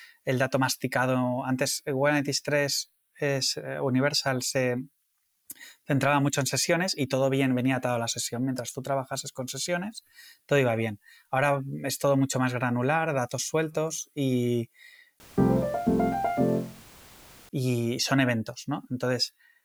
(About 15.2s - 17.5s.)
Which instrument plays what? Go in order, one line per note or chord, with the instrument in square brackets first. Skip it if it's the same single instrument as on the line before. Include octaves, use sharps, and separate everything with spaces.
[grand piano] C2 C3 F3 A3 G4
C5
D5
F5
C2 C3 F3 A3
F5
G5
F5
C3 F3 A3 D5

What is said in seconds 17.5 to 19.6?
son eventos, ¿no? Entonces,